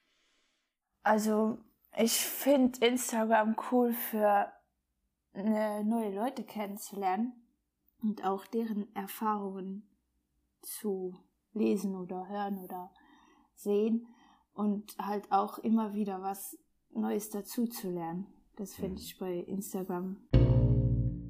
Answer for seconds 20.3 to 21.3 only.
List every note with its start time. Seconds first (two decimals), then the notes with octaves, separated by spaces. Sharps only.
20.33 A#1 C3